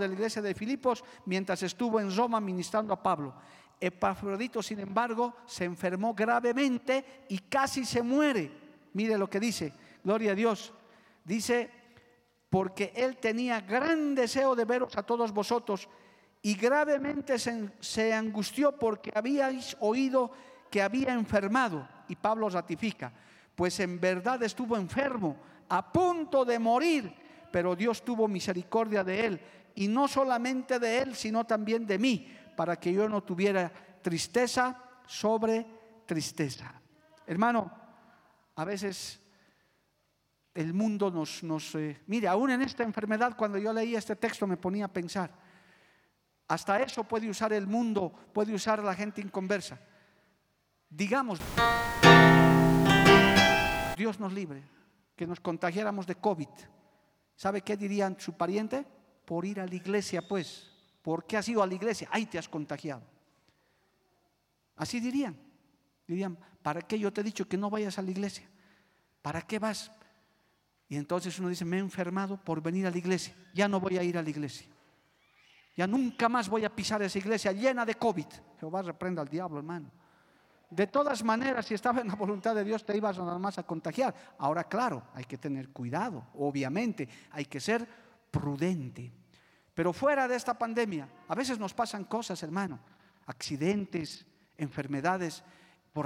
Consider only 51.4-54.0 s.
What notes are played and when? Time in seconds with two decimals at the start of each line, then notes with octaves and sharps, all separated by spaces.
51.57 A#3
52.03 C3 E3 A#3 A4 A#5
52.85 G3 G4
53.05 G3 A#3 E4 G4
53.36 E5 G5 G#5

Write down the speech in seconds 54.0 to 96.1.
Dios nos libre, que nos contagiáramos de COVID ¿Sabe qué dirían su pariente? Por ir a la iglesia, pues. ¿Por qué has ido a la iglesia? Ahí te has contagiado. Así dirían. Dirían, ¿para qué yo te he dicho que no vayas a la iglesia? ¿Para qué vas? Y entonces uno dice, me he enfermado por venir a la iglesia. Ya no voy a ir a la iglesia. Ya nunca más voy a pisar esa iglesia llena de COVID. Jehová reprenda al diablo, hermano. De todas maneras, si estaba en la voluntad de Dios, te ibas nada más a contagiar. Ahora, claro, hay que tener cuidado, obviamente, hay que ser prudente. Pero fuera de esta pandemia, a veces nos pasan cosas, hermano, accidentes, enfermedades, por